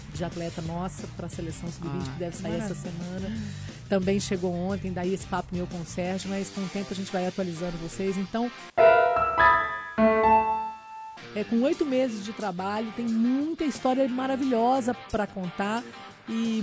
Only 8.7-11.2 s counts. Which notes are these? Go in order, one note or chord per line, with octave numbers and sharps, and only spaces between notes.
A#4 B4 E5 F5
E6
B5 D#6 G#6 A6
A3
A5